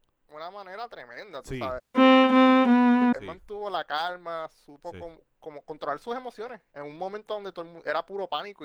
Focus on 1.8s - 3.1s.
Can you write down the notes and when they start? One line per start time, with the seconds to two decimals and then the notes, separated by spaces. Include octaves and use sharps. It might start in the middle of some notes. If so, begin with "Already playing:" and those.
1.96 C4
2.32 C4
2.68 B3